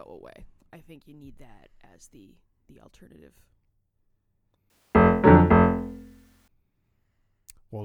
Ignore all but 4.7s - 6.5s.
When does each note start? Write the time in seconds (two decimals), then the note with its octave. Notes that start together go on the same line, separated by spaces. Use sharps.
4.95 F1
5.24 F2 D3 F#3
5.50 F1